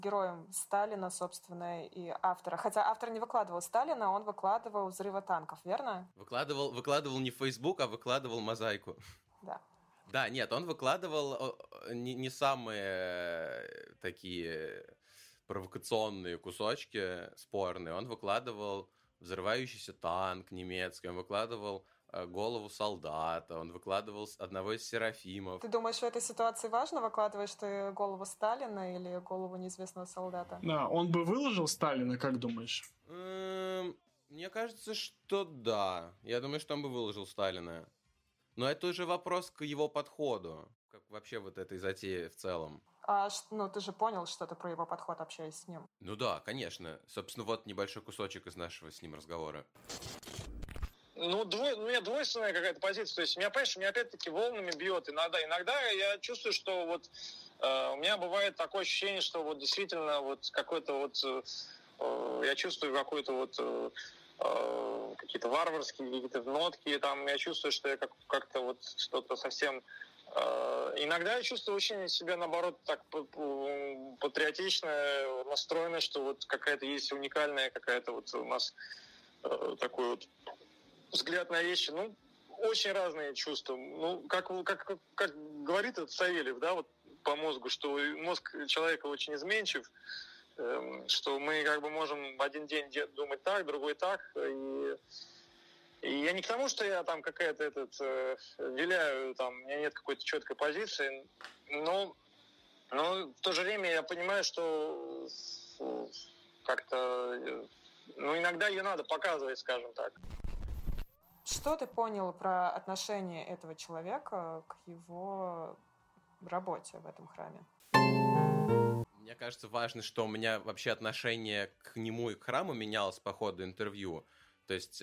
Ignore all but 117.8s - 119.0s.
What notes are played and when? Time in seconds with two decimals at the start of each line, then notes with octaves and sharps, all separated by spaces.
117.94 C3 F#3 G#3 A5 C6
118.32 D#3
118.68 A#2 A#4 A#5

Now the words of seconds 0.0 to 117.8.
героем Сталина, собственно, и автора. Хотя автор не выкладывал Сталина, он выкладывал взрывы танков, верно? Выкладывал, выкладывал не в Facebook, а выкладывал мозаику. Да. Да, нет, он выкладывал не, не самые э, такие провокационные кусочки спорные. Он выкладывал взрывающийся танк немецкий, он выкладывал Э, голову солдата, он выкладывал одного из серафимов. Ты думаешь, в этой ситуации важно, выкладываешь ты голову Сталина или голову неизвестного солдата? Да, он бы выложил Сталина, как думаешь? Мне кажется, что да. Я думаю, что он бы выложил Сталина. Но это уже вопрос к его подходу, как вообще вот этой затеи в целом. А, ну, ты же понял что-то про его подход, общаясь с ним. Ну да, конечно. Собственно, вот небольшой кусочек из нашего с ним разговора. Ну, двой, у меня двойственная какая-то позиция. То есть, меня, понимаешь, меня опять-таки волнами бьет иногда. Иногда я чувствую, что вот э, у меня бывает такое ощущение, что вот действительно вот какой-то вот э, я чувствую какой-то вот э, э, какие-то варварские какие-то нотки, там я чувствую, что я как- как-то вот что-то совсем э, Иногда я чувствую очень себя, наоборот, так патриотично настроено, что вот какая-то есть уникальная какая-то вот у нас э, такой вот взгляд на вещи, ну, очень разные чувства. Ну, как, как, как, говорит этот Савельев, да, вот по мозгу, что мозг человека очень изменчив, э, что мы как бы можем в один день думать так, другой так, и, и я не к тому, что я там какая-то этот э, виляю, там, у меня нет какой-то четкой позиции, но, но в то же время я понимаю, что как-то, ну, иногда ее надо показывать, скажем так. Что ты понял про отношение этого человека к его работе в этом храме?